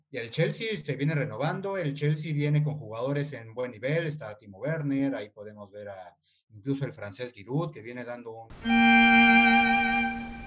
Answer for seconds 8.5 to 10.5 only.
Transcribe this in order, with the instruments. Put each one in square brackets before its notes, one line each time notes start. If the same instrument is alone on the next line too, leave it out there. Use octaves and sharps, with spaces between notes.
[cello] A#3 G5